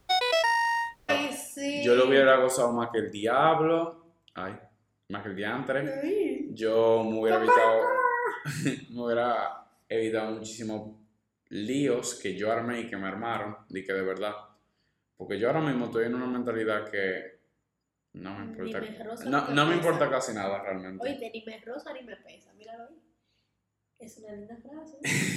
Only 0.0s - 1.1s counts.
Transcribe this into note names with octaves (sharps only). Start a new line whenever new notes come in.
F#5
B4
E5
A#5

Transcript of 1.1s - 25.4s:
Ay, sí. Yo lo hubiera gozado más que el diablo. Ay, más que el diantre. Ay. Yo me hubiera evitado, me hubiera evitado muchísimos líos que yo armé y que me armaron, de que de verdad. Porque yo ahora mismo estoy en una mentalidad que no me Ni importa. me roza No, ni no me me importa casi nada realmente. Oye, ni me rosa ni me pesa, míralo ahí. Es una linda frase.